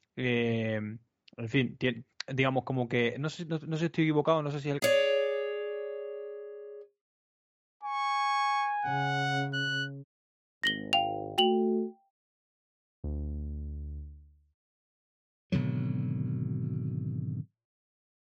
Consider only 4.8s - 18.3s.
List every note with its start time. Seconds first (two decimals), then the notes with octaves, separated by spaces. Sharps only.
4.82 G#4 C#5 D5
7.84 G#5 C#6
8.85 C#3 F#5
9.54 F#6
10.63 G#1 A#6 F#7 G7
10.93 F5 G5 F7
11.38 A3 F#4 G5 F7 F#7
13.04 D2
15.52 G#1 B2 D3 F#3